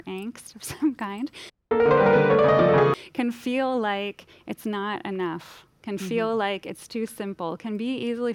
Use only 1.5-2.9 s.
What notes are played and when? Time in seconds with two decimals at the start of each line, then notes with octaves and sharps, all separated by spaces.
1.71 A#3 A4
1.80 A#4
1.85 D3
1.91 C5
1.97 G3 B4
2.06 A#4
2.13 D3 B4
2.29 A3 C#5
2.39 D5
2.44 C#3 D#5
2.59 F3 D5
2.68 A4
2.74 C#3 G#4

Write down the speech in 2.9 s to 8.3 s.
can feel like it's not enough. Can feel like it's too simple, can be easily